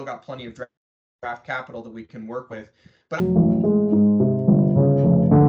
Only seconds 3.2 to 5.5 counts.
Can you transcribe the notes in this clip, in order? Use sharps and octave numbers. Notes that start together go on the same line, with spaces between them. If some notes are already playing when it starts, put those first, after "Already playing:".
Already playing: F1 F#3
A1
G#3
G#2
C3
G1
C#3
F1
D3